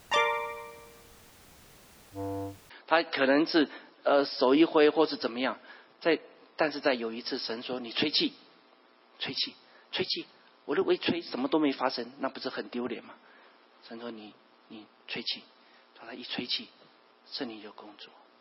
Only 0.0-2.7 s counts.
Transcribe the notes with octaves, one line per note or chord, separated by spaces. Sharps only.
A#4 D5 A5 A#5 C6 D6
G2